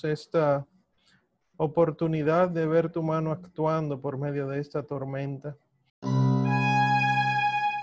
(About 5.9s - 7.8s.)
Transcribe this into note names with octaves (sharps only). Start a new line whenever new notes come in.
C2 B5
G#5